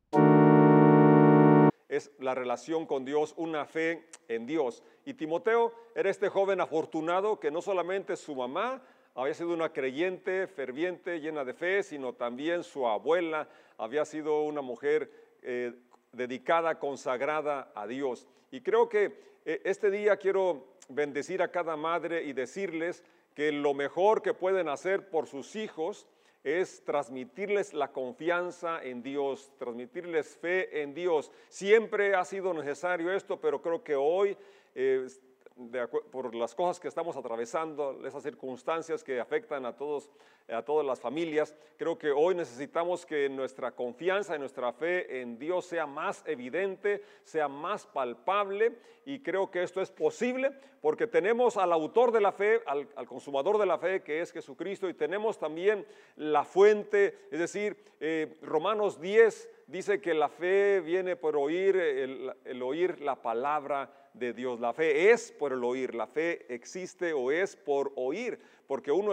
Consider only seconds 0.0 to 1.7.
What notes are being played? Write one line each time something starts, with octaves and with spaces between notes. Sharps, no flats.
D#3 A3 D4 F#4 A#4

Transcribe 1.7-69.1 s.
es la relación con Dios, una fe en Dios. Y Timoteo era este joven afortunado que no solamente su mamá había sido una creyente, ferviente, llena de fe, sino también su abuela había sido una mujer eh, dedicada, consagrada a Dios. Y creo que eh, este día quiero bendecir a cada madre y decirles que lo mejor que pueden hacer por sus hijos es transmitirles la confianza en Dios, transmitirles fe en Dios. Siempre ha sido necesario esto, pero creo que hoy, eh, por las cosas que estamos atravesando, esas circunstancias que afectan a, todos, a todas las familias, creo que hoy necesitamos que nuestra confianza y nuestra fe en Dios sea más evidente, sea más palpable, y creo que esto es posible porque tenemos al autor de la fe, al, al consumador de la fe, que es Jesucristo, y tenemos también la fuente, es decir, eh, Romanos 10 dice que la fe viene por oír, el, el oír la palabra de Dios. La fe es por el oír, la fe existe o es por oír, porque uno